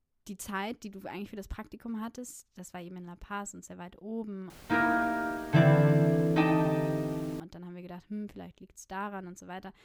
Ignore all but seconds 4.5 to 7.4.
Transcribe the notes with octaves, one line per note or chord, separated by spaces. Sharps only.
A#3 D#4 E4 G4 A#4
D3 E3 C4 E4 D5
D#4 G4 D#5 G5 A5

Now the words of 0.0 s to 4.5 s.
die Zeit, die du eigentlich für das Praktikum hattest, das war eben in La Paz und sehr weit oben.